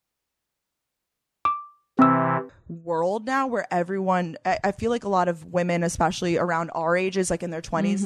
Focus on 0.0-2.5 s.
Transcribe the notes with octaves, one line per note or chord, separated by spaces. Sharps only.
D6
C3 E3 C4 E6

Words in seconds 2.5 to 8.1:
world now where everyone I, I, feel like a lot of women especially around our ages like in their 20s mm-hmm.